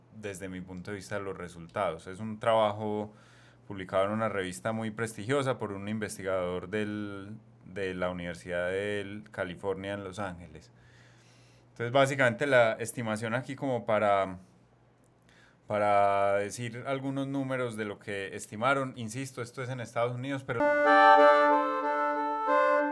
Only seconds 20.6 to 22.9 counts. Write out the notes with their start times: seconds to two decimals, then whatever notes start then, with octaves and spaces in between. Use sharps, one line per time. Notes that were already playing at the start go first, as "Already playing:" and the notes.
Already playing: D4
20.85 A4 D5 G5
21.18 D4 A4 D5
21.51 A4 C5
21.82 D4 A4
22.15 A4
22.47 D4 C5